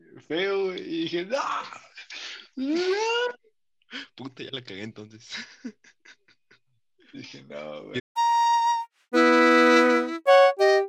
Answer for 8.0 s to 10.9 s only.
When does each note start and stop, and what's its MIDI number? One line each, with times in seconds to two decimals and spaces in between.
8.16 8.80 82
9.14 10.06 59
9.14 10.16 64
10.27 10.47 73
10.27 10.50 78
10.59 10.82 67
10.59 10.77 75